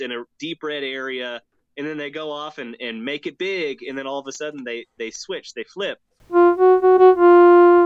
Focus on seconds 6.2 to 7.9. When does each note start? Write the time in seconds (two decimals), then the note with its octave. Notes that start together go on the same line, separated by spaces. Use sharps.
6.32 F4
6.58 F#4
6.82 F#4
6.99 F#4
7.15 F4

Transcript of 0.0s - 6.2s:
in a deep red area, and then they go off and, and make it big, and then all of a sudden they they switch, they flip,